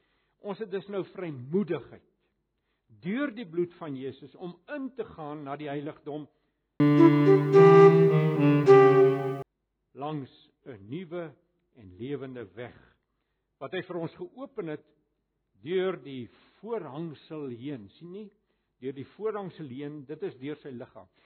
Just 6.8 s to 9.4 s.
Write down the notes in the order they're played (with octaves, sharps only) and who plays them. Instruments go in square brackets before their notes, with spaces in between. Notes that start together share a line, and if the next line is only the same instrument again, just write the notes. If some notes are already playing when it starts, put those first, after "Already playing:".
Already playing: [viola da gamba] D3
[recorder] E4
G4
[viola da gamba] E3 [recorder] G4
[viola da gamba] D#3
D3
[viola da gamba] C#3 [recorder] G4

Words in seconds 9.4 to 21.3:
langs 'n nuwe en lewende weg wat hy vir ons geopen het deur die voorhangsel heen, sien nie? Deur die voorhangsel heen, dit is deur sy liggaam.